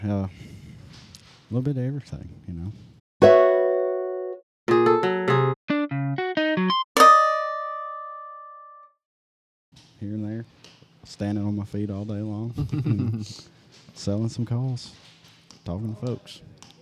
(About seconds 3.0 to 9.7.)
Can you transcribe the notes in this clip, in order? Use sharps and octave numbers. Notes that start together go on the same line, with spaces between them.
F#4 B4 C#5 E5
A#2 G#4
A4
F#3
C3 G#4
D4
C#3
F#4
D#4
F#3
C6
D5 D#5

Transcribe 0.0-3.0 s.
Uh, a little bit of everything, you know,